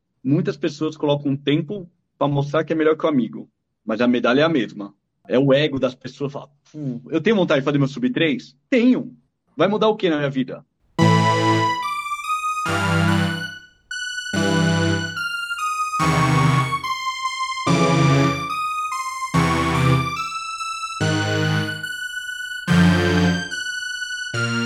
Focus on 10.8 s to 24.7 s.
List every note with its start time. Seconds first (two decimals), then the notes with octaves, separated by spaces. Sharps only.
10.99 A2 E3 B5
11.82 D6
12.24 D#6
12.65 G2 E3 F6
13.07 F#6
13.91 F#6
14.33 G2 E3 F#6
15.16 F6
15.58 D#6
15.99 E2 C3 D#3 C#6
16.84 C6
17.25 C6
17.66 F2 C#3 E3 D6
18.50 D#6
18.92 C6
19.34 E2 C3 E3 C#6
19.75 D6
20.16 E6
20.58 E6
21.00 G#2 D#3 F#6
21.83 F#6
22.67 F#2 D3 F3 G6
23.51 F#6
24.34 A#2 F6